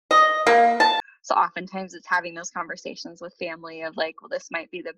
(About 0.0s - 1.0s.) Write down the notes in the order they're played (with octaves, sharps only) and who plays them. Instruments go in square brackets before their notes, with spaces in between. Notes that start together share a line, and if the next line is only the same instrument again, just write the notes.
[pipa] D#5
A#3
A5